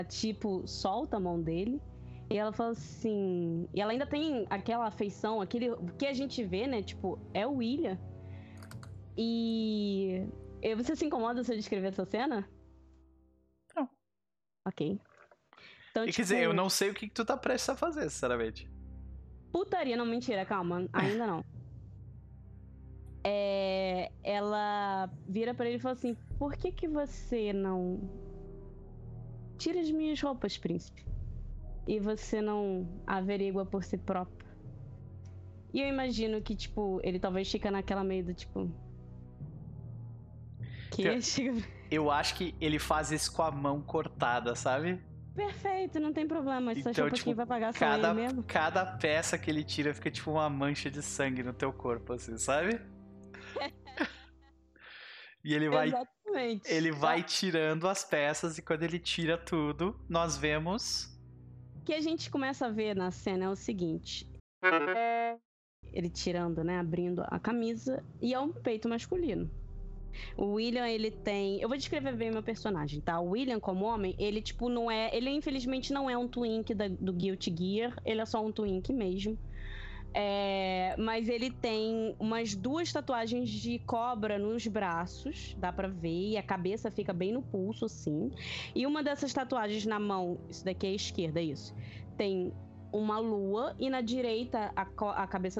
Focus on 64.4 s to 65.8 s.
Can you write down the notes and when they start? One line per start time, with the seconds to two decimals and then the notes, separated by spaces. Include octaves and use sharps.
64.64 F#3
64.72 E3
64.79 D3
64.87 F#3
64.94 A#3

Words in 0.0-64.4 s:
tipo solta a mão dele e ela fala assim, e ela ainda tem aquela afeição, aquele que a gente vê, né, tipo, é o William. E e você se incomoda se eu descrever essa cena? Não. OK. Então, E, tipo, Quer dizer, eu não sei o que, que tu tá prestes a fazer, sinceramente. Putaria, não, mentira, calma, ainda não. É, ela vira pra ele e fala assim: Por que que você não tira as minhas roupas, príncipe? E você não averigua por si próprio? E eu imagino que, tipo, ele talvez fica naquela meio do tipo. Que? Eu acho que ele faz isso com a mão cortada, sabe? Perfeito, não tem problema. Então, tipo, vai pagar Cada, ele mesmo. cada peça que ele tira fica tipo uma mancha de sangue no teu corpo, assim, sabe? e ele vai, Exatamente. ele vai tirando as peças e quando ele tira tudo, nós vemos. O que a gente começa a ver na cena é o seguinte: